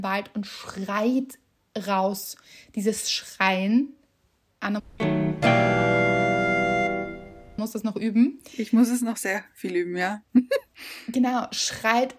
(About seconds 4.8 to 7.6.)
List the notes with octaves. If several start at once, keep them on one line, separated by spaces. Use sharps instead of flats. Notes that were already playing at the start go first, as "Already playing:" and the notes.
D#3 F#3 A3
B1 B2 E3 G3 A#3 F5 G5